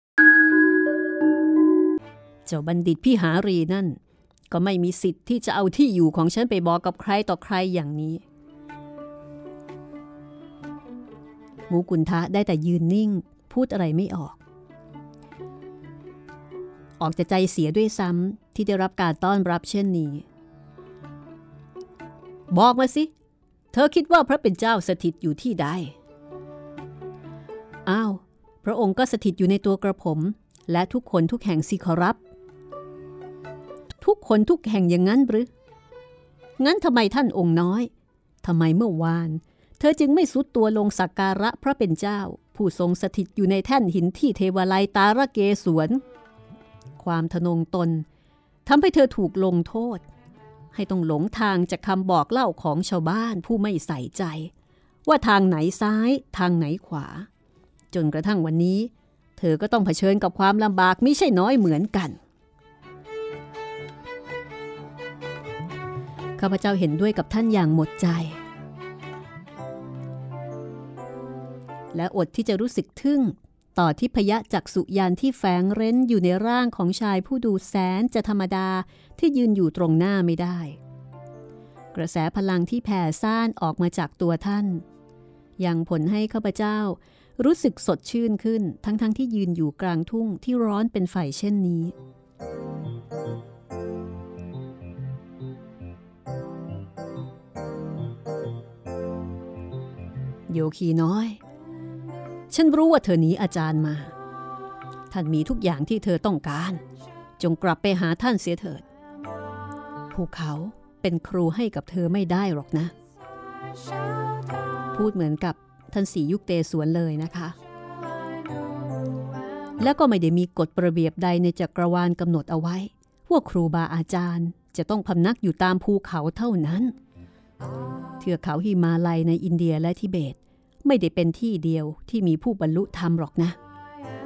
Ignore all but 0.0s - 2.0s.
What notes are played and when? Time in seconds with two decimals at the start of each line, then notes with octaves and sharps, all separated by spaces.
0.18 D#4 F#6 G#6
0.52 F#4
0.86 D5
1.21 D#4
1.56 F#4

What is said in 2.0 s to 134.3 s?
เจ้าบัณฑิตพี่หารีนั่นก็ไม่มีสิทธิ์ที่จะเอาที่อยู่ของฉันไปบอกกับใครต่อใครอย่างนี้มูกุลทะได้แต่ยืนนิ่งพูดอะไรไม่ออกออกจะใจเสียด้วยซ้ำที่ได้รับการต้อนรับเช่นนี้บอกมาสิเธอคิดว่าพระเป็นเจ้าสถิตอยู่ที่ใดอ้าวพระองค์ก็สถิตอยู่ในตัวกระผมและทุกคนทุกแห่งสิขอรับทุกคนทุกแห่งอย่างนั้นหรืองั้นทำไมท่านองค์น้อยทำไมเมื่อวานเธอจึงไม่สุดตัวลงสักการะพระเป็นเจ้าผู้ทรงสถิตอยู่ในแท่นหินที่เทวาลัยตาระเกสวนความทนงตนทำให้เธอถูกลงโทษให้ต้องหลงทางจากคำบอกเล่าของชาวบ้านผู้ไม่ใส่ใจว่าทางไหนซ้ายทางไหนขวาจนกระทั่งวันนี้เธอก็ต้องเผชิญกับความลำบากไม่ใช่น้อยเหมือนกันข้าพเจ้าเห็นด้วยกับท่านอย่างหมดใจและอดที่จะรู้สึกทึ่งต่อที่พยะจักสุยานที่แฝงเร้นอยู่ในร่างของชายผู้ดูแสนจะธรรมดาที่ยืนอยู่ตรงหน้าไม่ได้กระแสพลังที่แผ่ซ่านออกมาจากตัวท่านยังผลให้ข้าพเจ้ารู้สึกสดชื่นขึ้นทั้งๆทที่ยืนอยู่กลางทุ่งที่ร้อนเป็นไฟเช่นนี้โยคีน้อยฉันรู้ว่าเธอหนีอาจารย์มาท่านมีทุกอย่างที่เธอต้องการจงกลับไปหาท่านเสียเถิดภูเขาเป็นครูให้กับเธอไม่ได้หรอกนะพูดเหมือนกับท่านสียุคเตสวนเลยนะคะแล้วก็ไม่ได้มีกฎระเบียบใดในจักรวาลกำหนดเอาไว้ว่าครูบาอาจารย์จะต้องพำนักอยู่ตามภูเขาเท่านั้นเทือกเขาหิมาลัยในอินเดียและทิเบตไม่ได้เป็นที่เดียวที่มีผู้บรรลุธรรมหรอกนะ